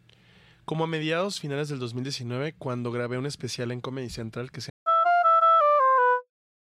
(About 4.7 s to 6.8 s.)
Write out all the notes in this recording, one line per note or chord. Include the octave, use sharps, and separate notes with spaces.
E5
F5
E5
E5
D5
C5
B4